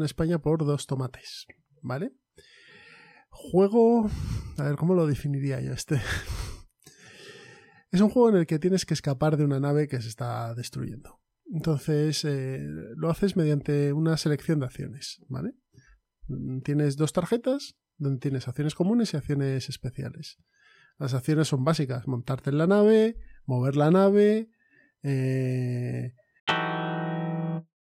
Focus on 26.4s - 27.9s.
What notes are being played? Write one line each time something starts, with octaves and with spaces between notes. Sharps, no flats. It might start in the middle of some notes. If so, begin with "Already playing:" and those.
E3 F#3 D#4 F#4 G4 A4